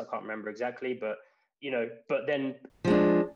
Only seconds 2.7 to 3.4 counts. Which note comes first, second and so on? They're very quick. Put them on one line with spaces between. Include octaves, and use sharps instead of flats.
F3 G#3 D4